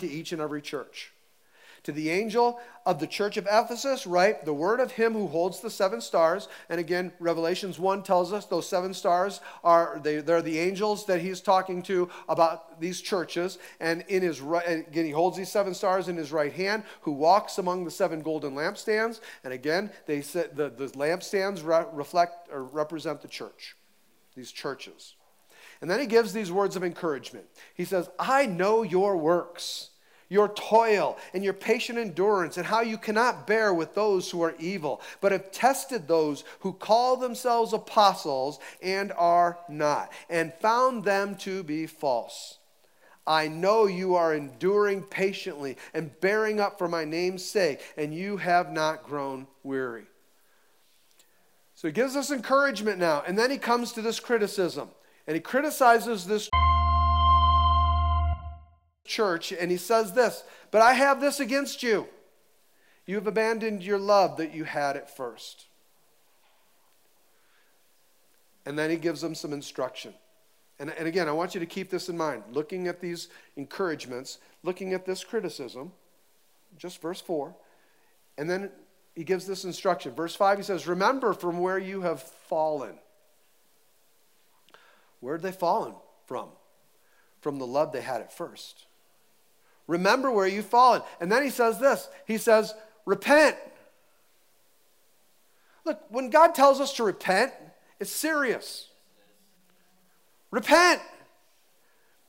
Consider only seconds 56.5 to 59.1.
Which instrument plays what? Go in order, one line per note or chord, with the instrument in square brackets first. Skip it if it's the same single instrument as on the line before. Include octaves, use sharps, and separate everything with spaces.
[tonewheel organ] D#2 F5 [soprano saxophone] C6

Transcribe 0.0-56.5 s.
to each and every church. To the angel of the church of Ephesus, write the word of him who holds the seven stars. And again, Revelations 1 tells us those seven stars are they, they're the angels that he's talking to about these churches. And in his right, again, he holds these seven stars in his right hand, who walks among the seven golden lampstands. And again, they said the, the lampstands re- reflect or represent the church, these churches. And then he gives these words of encouragement. He says, I know your works your toil and your patient endurance, and how you cannot bear with those who are evil, but have tested those who call themselves apostles and are not, and found them to be false. I know you are enduring patiently and bearing up for my name's sake, and you have not grown weary. So he gives us encouragement now, and then he comes to this criticism. And he criticizes this